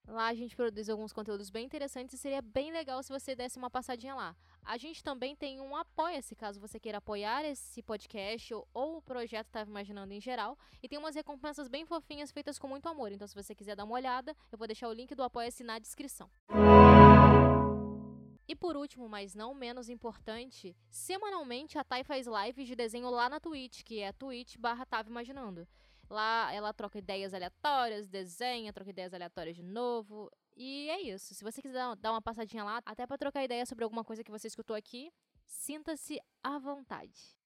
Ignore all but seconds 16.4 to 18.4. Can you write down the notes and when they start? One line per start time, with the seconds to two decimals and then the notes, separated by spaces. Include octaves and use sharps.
16.53 E2 C#3 G#3 B3 E4